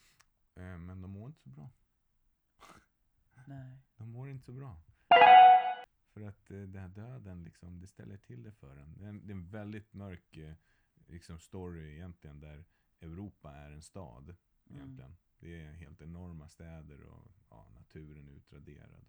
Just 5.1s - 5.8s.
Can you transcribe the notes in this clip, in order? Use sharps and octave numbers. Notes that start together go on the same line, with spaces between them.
F5
B4
G#5
F#5